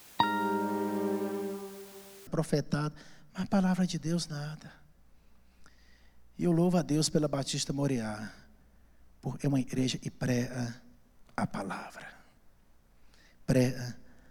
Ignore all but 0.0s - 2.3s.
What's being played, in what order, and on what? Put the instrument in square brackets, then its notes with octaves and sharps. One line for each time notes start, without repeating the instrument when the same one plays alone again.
[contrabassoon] G#2 [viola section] G3 [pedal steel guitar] A#5 F6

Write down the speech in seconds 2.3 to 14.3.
profetado, mas a palavra de Deus nada. E eu louvo a Deus pela Batista Moriá, porque é uma igreja e prega a palavra. Prega